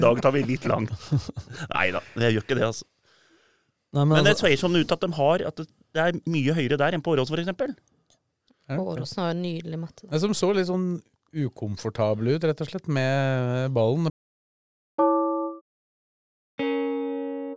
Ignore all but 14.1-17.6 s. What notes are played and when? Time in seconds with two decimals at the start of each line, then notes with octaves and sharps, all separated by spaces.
14.98 E4 C#5 A5 D6
16.59 C#4 A#4 C#5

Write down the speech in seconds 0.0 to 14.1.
I dag tar vi litt lang. Nei da, jeg gjør ikke det, altså. Nei, men Men det altså, ser sånn ut at de har At det det er mye høyere der enn på Årås, f.eks. Åråsen har jo nydelig matte. Det som så litt sånn ukomfortable ut, rett og slett, med ballen.